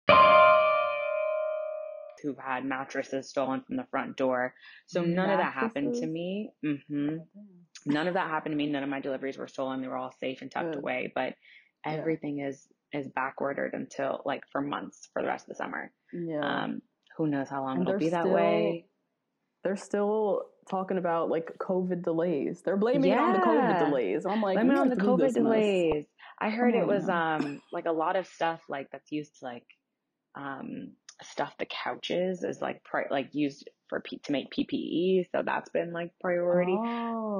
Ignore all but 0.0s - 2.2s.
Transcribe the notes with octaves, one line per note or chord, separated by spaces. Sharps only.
D5 D#5 F5 C6 D6